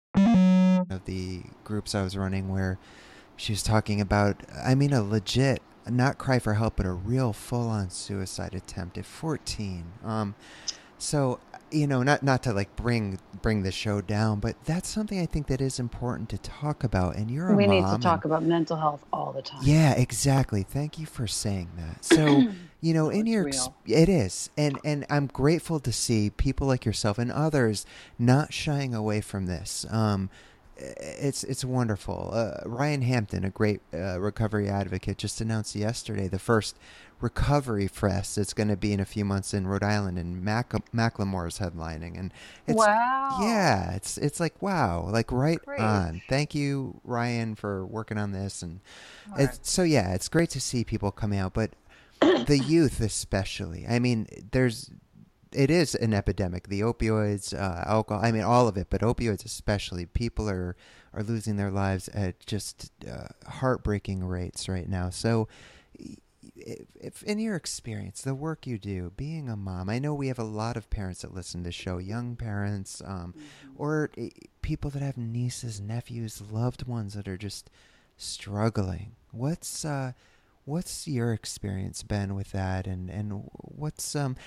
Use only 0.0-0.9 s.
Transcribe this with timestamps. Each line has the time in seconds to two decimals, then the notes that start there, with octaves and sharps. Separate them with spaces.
0.17 G3
0.25 A#3
0.34 F#3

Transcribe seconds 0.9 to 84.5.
of the groups I was running where she was talking about, I mean, a legit, not cry for help, but a real full on suicide attempt at 14. Um, so you know, not not to like bring bring the show down, but that's something I think that is important to talk about. And you're a We need to and- talk about mental health all the time. yeah, exactly. Thank you for saying that. So, you know, in your ex- it is, and and I'm grateful to see people like yourself and others not shying away from this. Um, it's it's wonderful. Uh, Ryan Hampton, a great uh, recovery advocate, just announced yesterday the first recovery fest that's going to be in a few months in Rhode Island, and Mac- Macklemore's headlining, and it's wow. yeah, it's it's like wow, like right Great. on. Thank you, Ryan, for working on this, and it's so yeah, it's great to see people coming out, but the youth especially. I mean, there's it is an epidemic. The opioids, uh, alcohol. I mean, all of it, but opioids especially. People are are losing their lives at just uh, heartbreaking rates right now. So. If, if in your experience, the work you do, being a mom, I know we have a lot of parents that listen to the show, young parents, um, or eh, people that have nieces, nephews, loved ones that are just struggling. What's uh, what's your experience been with that, and and what's um?